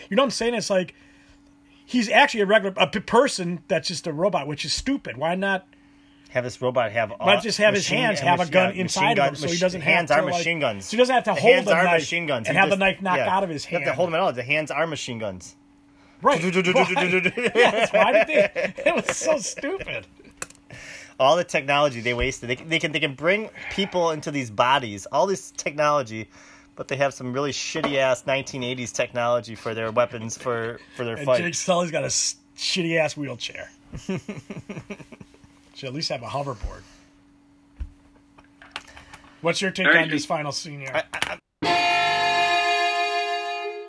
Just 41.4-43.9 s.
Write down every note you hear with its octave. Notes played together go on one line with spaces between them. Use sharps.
F4 G#4 A5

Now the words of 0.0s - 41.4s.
you know what I'm saying? It's like he's actually a regular a person that's just a robot, which is stupid. Why not? Have this robot have. Why uh, just have his hands have a gun yeah, inside machine of him, so he doesn't hands have are to, like- machine guns. so he doesn't have to The hold hands the are knife machine guns. and He have the knife knocked yeah. out of his hand. You have to hold them at all. The hands are machine guns. Right. Why? Yes, why did they? It was so stupid. All the technology they wasted. They, they can they can bring people into these bodies. All this technology, but they have some really shitty ass 1980s technology for their weapons for for their And fight. Jake Sully's got a s- shitty ass wheelchair. Should at least have a hoverboard. What's your take All right, on this just- final scene here?